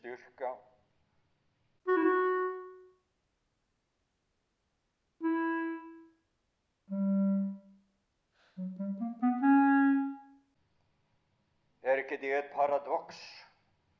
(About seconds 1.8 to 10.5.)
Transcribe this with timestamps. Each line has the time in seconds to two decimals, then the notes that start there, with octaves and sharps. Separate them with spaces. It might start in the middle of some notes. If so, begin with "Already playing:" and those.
1.88 F#4
1.97 E4
2.05 F#4
5.23 E4
6.90 G3
8.58 F#3
8.79 G3
9.01 A#3
9.22 B3
9.42 C#4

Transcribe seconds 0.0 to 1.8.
styrke.